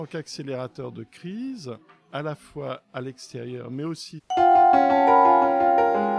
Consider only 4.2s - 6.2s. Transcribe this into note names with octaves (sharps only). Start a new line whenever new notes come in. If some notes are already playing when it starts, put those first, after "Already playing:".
F#5
F4 G5
F4
C#4
C#4 A5
A#4 B5
F4 G#5
C#4 G5
F4
A#4
G#3